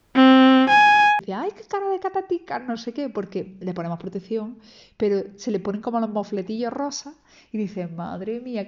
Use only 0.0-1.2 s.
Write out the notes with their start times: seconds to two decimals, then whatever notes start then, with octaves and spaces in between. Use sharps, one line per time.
0.16 C4
0.69 G#5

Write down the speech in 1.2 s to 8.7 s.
decía, ¡ay, qué cara de catatica! No sé qué, porque le ponemos protección, pero se le ponen como los mofletillos rosas y dicen, madre mía,